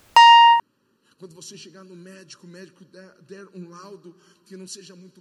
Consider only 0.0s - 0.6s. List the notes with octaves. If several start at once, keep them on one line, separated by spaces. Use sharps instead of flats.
A#5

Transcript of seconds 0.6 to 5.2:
Quando você chegar no médico, o médico der, der um laudo que não seja muito